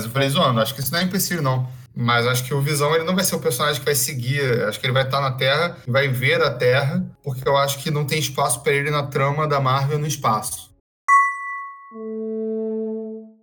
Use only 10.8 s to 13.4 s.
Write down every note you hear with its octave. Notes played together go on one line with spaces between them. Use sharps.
C#6 B6
A3